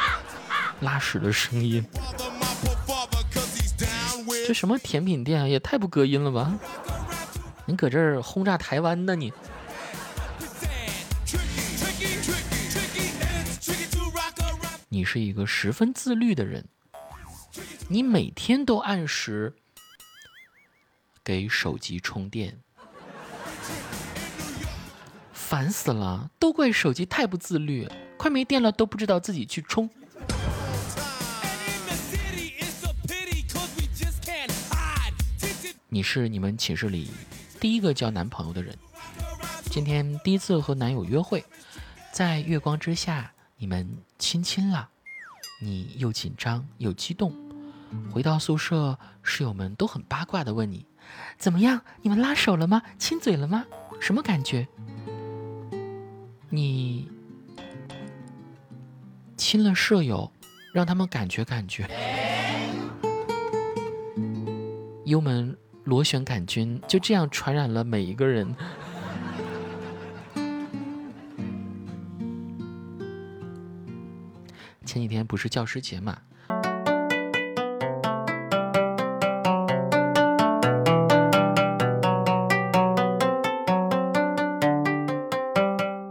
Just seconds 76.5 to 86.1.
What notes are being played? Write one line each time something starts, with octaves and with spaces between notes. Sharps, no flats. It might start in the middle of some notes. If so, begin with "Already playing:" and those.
Already playing: F#3 A3
F#4
D4
B4
B4
B3
C3
A3
E4
G3
G3
C4
G3
F#3
C3
D4
D4
A3
B2
E3
D4
G3
G3
B2
F#3
F#3
G4
F#3
B3
C4
A4
F#3
C4
D4
D4
D3
G4
C4
C4
G3
G3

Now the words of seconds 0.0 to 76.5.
拉屎的声音。这什么甜品店啊，也太不隔音了吧！你搁这儿轰炸台湾呢？你？你是一个十分自律的人，你每天都按时给手机充电。烦死了，都怪手机太不自律，快没电了都不知道自己去充。你是你们寝室里第一个交男朋友的人，今天第一次和男友约会，在月光之下你们亲亲了，你又紧张又激动。回到宿舍，室友们都很八卦的问你，怎么样？你们拉手了吗？亲嘴了吗？什么感觉？你亲了舍友，让他们感觉感觉。幽门螺旋杆菌就这样传染了每一个人。前几天不是教师节嘛？